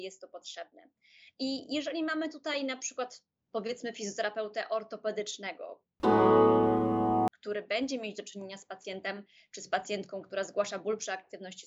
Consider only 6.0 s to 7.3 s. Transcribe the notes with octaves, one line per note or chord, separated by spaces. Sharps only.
A2 F#3 G#3 B3